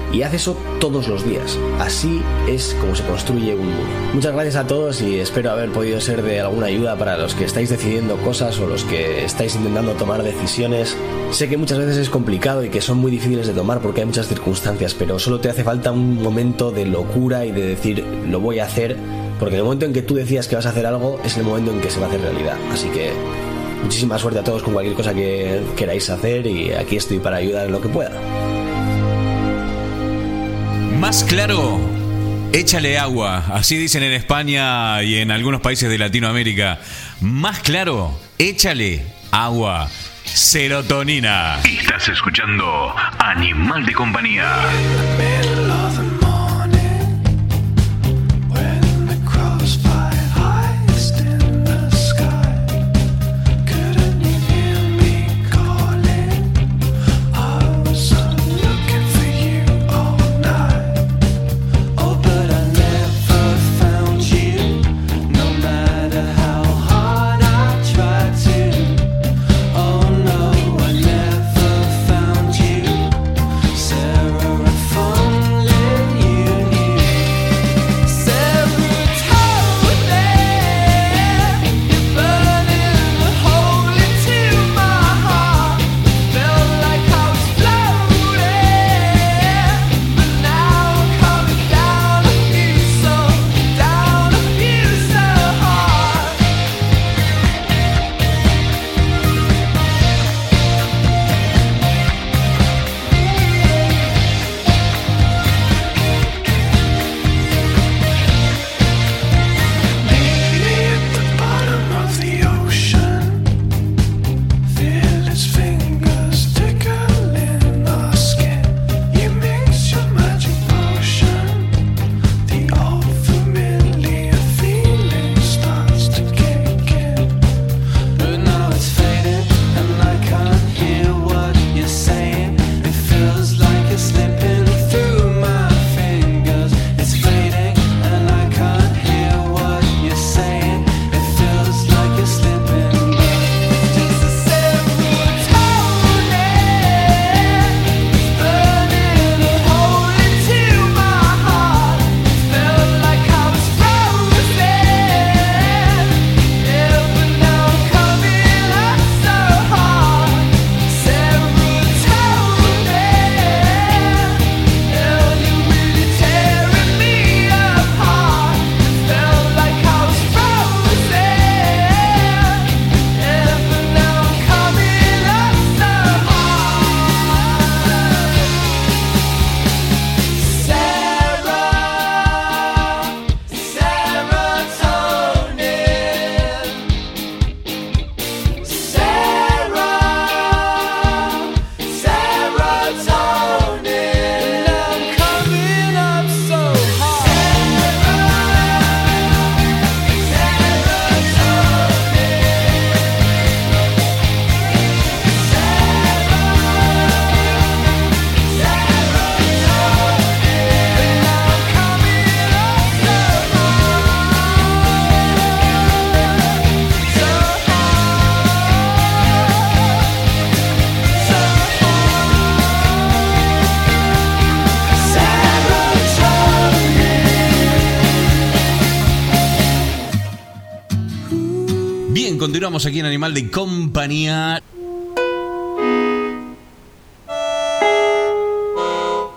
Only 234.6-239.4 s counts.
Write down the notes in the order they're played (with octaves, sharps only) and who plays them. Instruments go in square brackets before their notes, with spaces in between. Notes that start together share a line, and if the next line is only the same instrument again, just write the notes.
[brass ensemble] F4
[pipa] B4
[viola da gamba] B3 D#4 [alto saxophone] G#4
[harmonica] D4 E5
[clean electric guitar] G#4
[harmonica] F3 G#3 B4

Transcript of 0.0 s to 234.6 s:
Y haz eso todos los días. Así es como se construye un mundo. Muchas gracias a todos y espero haber podido ser de alguna ayuda para los que estáis decidiendo cosas o los que estáis intentando tomar decisiones. Sé que muchas veces es complicado y que son muy difíciles de tomar porque hay muchas circunstancias, pero solo te hace falta un momento de locura y de decir lo voy a hacer, porque el momento en que tú decías que vas a hacer algo es el momento en que se va a hacer realidad. Así que muchísima suerte a todos con cualquier cosa que queráis hacer y aquí estoy para ayudar en lo que pueda. Más claro, échale agua. Así dicen en España y en algunos países de Latinoamérica. Más claro, échale agua. Serotonina. Estás escuchando Animal de Compañía. Aquí en Animal de Compañía.